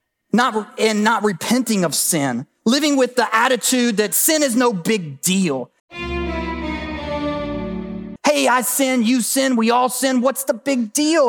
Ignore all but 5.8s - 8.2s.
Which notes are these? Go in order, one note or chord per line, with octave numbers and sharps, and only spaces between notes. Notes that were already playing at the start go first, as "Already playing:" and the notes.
C#2 B2 F#3 F4
E4
D#2 D#3 F#3 D#4
D4
A1 A2 F#3